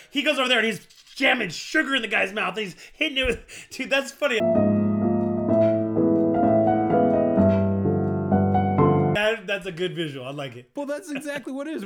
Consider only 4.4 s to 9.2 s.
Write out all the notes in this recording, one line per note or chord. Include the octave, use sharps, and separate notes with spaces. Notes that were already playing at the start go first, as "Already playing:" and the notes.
Already playing: G#2 F3 A#3 E5
G#2 D#5
F3 A#3
D#5
A2 E5
E3 G#3 B3
F5
A2 E5
F#5
E3 G#3 B3 F5
D#5
G2 E5
D3 F3
G2 F#5
F#5
D3 F3 C6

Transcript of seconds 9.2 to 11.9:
I, that's a good visual. I like it. Well that's exactly what it is.